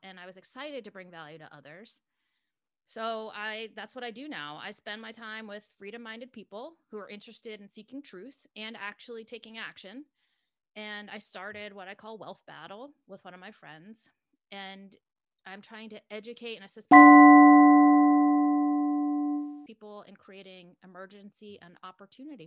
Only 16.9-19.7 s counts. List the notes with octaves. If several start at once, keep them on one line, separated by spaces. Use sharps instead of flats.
D4 F#5 C6 B6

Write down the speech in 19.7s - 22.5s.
people in creating emergency and opportunity